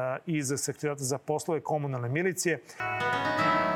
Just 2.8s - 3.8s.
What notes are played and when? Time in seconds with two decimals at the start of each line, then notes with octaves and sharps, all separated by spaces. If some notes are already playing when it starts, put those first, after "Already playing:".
Already playing: A2 G#3 E4 F#4
3.00 B3
3.13 C#4
3.25 D#4
3.37 D#3 F#3 A3 E4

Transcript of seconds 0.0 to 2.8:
iz sekretarata za poslove komunalne milicije.